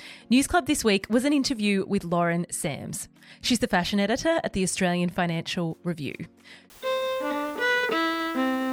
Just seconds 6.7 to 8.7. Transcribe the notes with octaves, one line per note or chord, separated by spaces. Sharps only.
C5
D4
B4
E4
C4